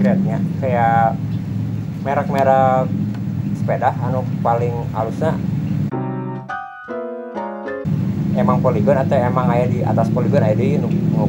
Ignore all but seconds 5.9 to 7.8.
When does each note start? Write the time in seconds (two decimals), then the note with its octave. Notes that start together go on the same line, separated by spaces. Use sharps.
5.91 C3 D#3 F#3 G3
6.49 F#5 G5 D6 D#6 F#6 G6
6.88 A#3 B3 F4 B4 E5
7.35 G#3 F4 C#5 D5 A#5 C#6
7.65 C#4 G#4 C5 A6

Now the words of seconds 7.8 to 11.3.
emang poligon atau emang aya di atas poligon aya di nu, nu